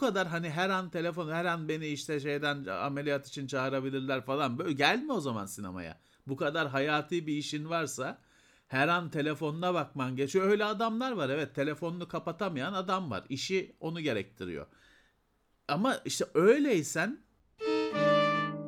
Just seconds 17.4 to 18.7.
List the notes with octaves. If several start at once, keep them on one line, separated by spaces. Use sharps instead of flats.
D#4 A4
D#3 G#3 D4 D5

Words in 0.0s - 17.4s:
kadar hani her an telefon her an beni işte şeyden ameliyat için çağırabilirler falan böyle gelme o zaman sinemaya. Bu kadar hayati bir işin varsa her an telefonuna bakman geçiyor. Öyle adamlar var evet telefonunu kapatamayan adam var. İşi onu gerektiriyor. Ama işte öyleysen